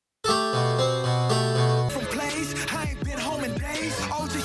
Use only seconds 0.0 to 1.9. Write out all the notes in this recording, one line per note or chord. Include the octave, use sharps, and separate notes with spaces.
A4
A3 G4
B2
C4
B2
A3 G4
B2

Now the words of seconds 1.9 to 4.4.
from plays, I ain't been home in days. OG